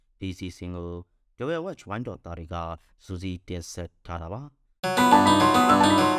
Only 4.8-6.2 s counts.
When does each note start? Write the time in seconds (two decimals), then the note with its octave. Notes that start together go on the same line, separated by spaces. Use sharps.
4.84 F#3
4.97 B3 B5
5.12 G2 A5
5.26 D#4 B5
5.40 F#3 C6
5.55 B3 D#6
5.69 G2 E6
5.80 A5
5.84 D#4
5.90 B5
5.98 F#3 C6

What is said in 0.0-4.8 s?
ဒီစီစဉ်ကို Joel Watch 1.3တွေက စူးစီးတင်ဆက်ထားတာပါ